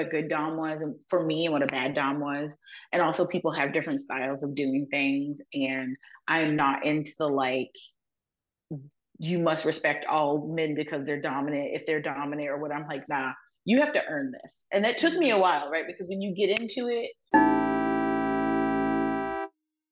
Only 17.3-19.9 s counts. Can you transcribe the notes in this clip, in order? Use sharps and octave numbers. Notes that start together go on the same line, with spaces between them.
A1 D#4 E4 G4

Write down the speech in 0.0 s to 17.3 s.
a good dom was for me and what a bad dom was and also people have different styles of doing things and i'm not into the like you must respect all men because they're dominant if they're dominant or what i'm like nah you have to earn this and that took me a while right because when you get into it